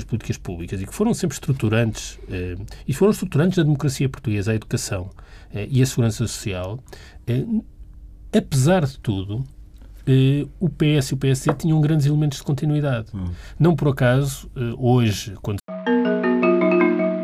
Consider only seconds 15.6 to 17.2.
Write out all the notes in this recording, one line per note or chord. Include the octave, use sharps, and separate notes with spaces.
F#3
B3 A#4
F#3 G#4
B3 F#4
F#3 F4
F#3 D#4
F4
A#3 D#4
F#3